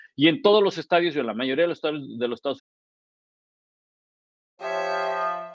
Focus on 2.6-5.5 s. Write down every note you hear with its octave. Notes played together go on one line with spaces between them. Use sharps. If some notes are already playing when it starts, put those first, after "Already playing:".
F3 G4 C5 C#5 E5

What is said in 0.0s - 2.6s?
y en todos los estadios y en la mayoría de los estadios de los Estados